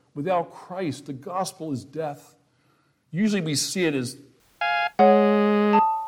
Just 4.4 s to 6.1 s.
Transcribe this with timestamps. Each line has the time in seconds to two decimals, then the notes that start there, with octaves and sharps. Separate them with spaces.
4.61 F5 G#5
4.99 G#3 C#5 F#5
5.73 A5 D#6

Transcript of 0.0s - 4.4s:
Without Christ, the gospel is death. Usually we see it as